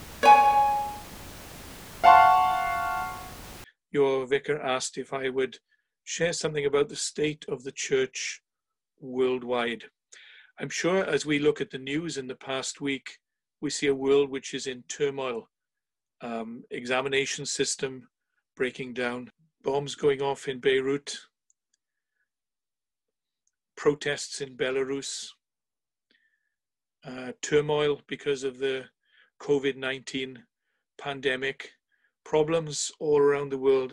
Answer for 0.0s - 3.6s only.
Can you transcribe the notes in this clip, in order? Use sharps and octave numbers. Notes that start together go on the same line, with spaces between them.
C#5 G#5
F5 F#5 A5 C6 C#6